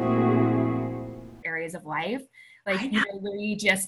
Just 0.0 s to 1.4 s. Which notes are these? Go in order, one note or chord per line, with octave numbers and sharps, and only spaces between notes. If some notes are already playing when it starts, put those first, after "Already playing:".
Already playing: A#2 F3 A3 C4 E4 F#4 G#4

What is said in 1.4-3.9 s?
areas of life. Like you know, you just